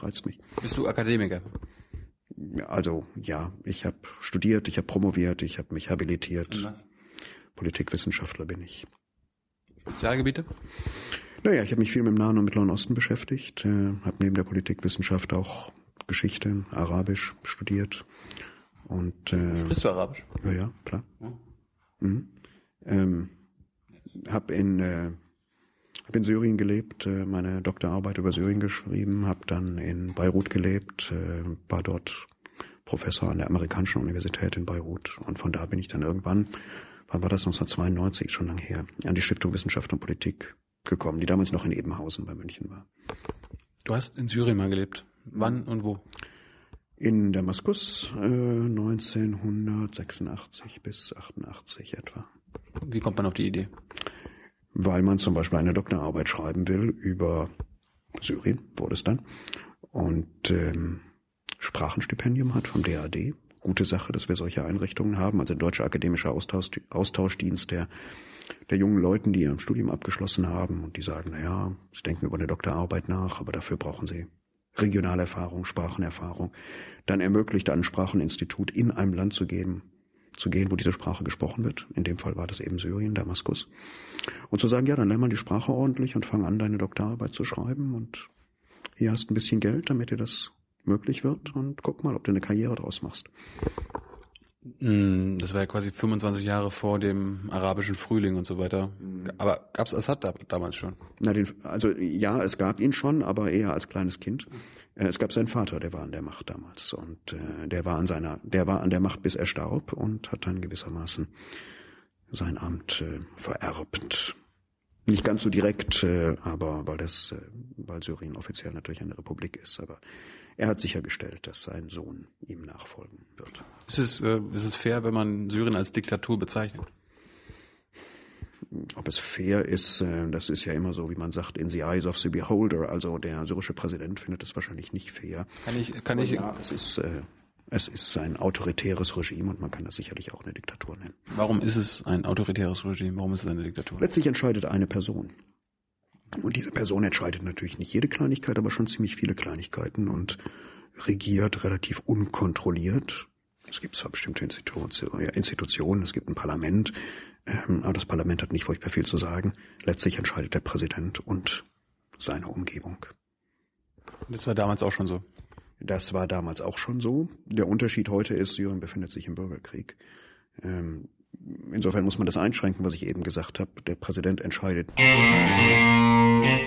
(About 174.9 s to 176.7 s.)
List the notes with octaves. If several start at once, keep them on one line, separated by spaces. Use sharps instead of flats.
C3
A#2
F2
G2
A#2
A#2
C3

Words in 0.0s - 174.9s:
reizt mich. Bist du Akademiker? Also ja, ich habe studiert, ich habe promoviert, ich habe mich habilitiert. Und was? Politikwissenschaftler bin ich. Spezialgebiete? Naja, ich habe mich viel mit dem Nahen und Mittleren Osten beschäftigt, äh, habe neben der Politikwissenschaft auch Geschichte, Arabisch studiert. Und, äh, Sprichst du Arabisch? Ja, ja, klar. Ja. Mhm. Ähm, hab in, äh, hab in Syrien gelebt, äh, meine Doktorarbeit über Syrien geschrieben, habe dann in Beirut gelebt, äh, war dort Professor an der amerikanischen Universität in Beirut und von da bin ich dann irgendwann, wann war das 1992, schon lang her, an die Stiftung Wissenschaft und Politik gekommen, die damals noch in Ebenhausen bei München war. Du hast in Syrien mal gelebt. Wann und wo? In Damaskus äh, 1986 bis 88 etwa. Wie kommt man auf die Idee? Weil man zum Beispiel eine Doktorarbeit schreiben will über Syrien, wurde es dann, und ähm, Sprachenstipendium hat vom DAD. Gute Sache, dass wir solche Einrichtungen haben, also ein deutscher akademischer Austausch, Austauschdienst, der der jungen Leuten, die ihr Studium abgeschlossen haben und die sagen, na ja, sie denken über eine Doktorarbeit nach, aber dafür brauchen sie Regionalerfahrung, Sprachenerfahrung, dann ermöglicht ein Spracheninstitut in einem Land zu gehen, zu gehen, wo diese Sprache gesprochen wird. In dem Fall war das eben Syrien, Damaskus. Und zu sagen, ja, dann lern mal die Sprache ordentlich und fang an, deine Doktorarbeit zu schreiben und hier hast ein bisschen Geld, damit dir das möglich wird und guck mal, ob du eine Karriere draus machst. Mm, das war ja quasi 25 Jahre vor dem arabischen Frühling und so weiter. Aber gab es Assad da, damals schon? Na, den, also ja, es gab ihn schon, aber eher als kleines Kind. Äh, es gab seinen Vater, der war an der Macht damals und äh, der war an seiner, der war an der Macht, bis er starb und hat dann gewissermaßen sein Amt äh, vererbt. Nicht ganz so direkt, äh, aber weil das, äh, weil Syrien offiziell natürlich eine Republik ist, aber er hat sichergestellt, dass sein Sohn ihm nachfolgen wird. Ist es, äh, ist es fair, wenn man Syrien als Diktatur bezeichnet? Ob es fair ist, äh, das ist ja immer so, wie man sagt, in the eyes of the beholder. Also der syrische Präsident findet es wahrscheinlich nicht fair. Kann ich, kann ich, ja, es ist, äh, es ist ein autoritäres Regime und man kann das sicherlich auch eine Diktatur nennen. warum ist es ein autoritäres Regime? Warum ist es eine Diktatur? Letztlich entscheidet eine Person. Und diese Person entscheidet natürlich nicht jede Kleinigkeit, aber schon ziemlich viele Kleinigkeiten und regiert relativ unkontrolliert. Es gibt zwar bestimmte Institutionen, es gibt ein Parlament, ähm, aber das Parlament hat nicht furchtbar viel zu sagen. Letztlich entscheidet der Präsident und seine Umgebung. Das war damals auch schon so. Das war damals auch schon so. Der Unterschied heute ist, Syrien befindet sich im Bürgerkrieg. Ähm, insofern muss man das einschränken, was ich eben gesagt habe. Der Präsident entscheidet